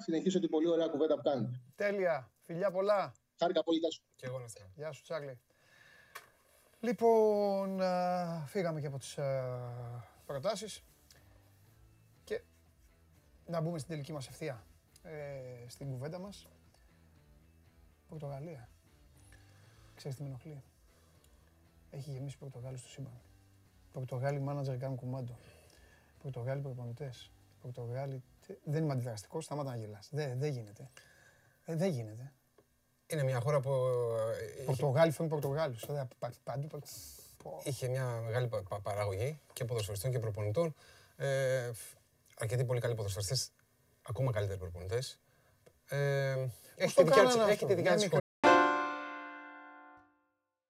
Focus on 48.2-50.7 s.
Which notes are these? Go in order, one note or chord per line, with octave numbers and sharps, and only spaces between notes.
D4 F4 F#4 C5